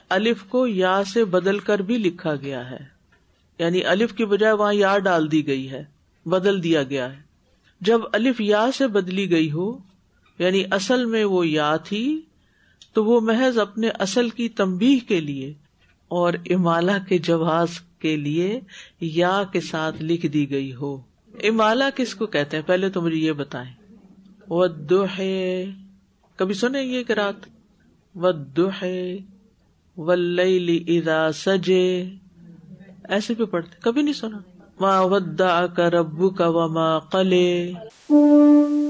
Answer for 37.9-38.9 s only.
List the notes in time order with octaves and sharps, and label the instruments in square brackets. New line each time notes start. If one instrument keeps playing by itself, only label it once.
[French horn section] D4